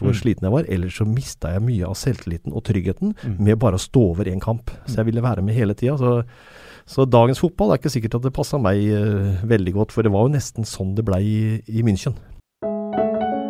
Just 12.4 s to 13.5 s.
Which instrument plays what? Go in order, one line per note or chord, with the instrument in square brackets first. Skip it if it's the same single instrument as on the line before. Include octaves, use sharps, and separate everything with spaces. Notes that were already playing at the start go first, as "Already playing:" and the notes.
[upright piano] G#3 E5
F#5
A3 E5
E5
F#5
C#4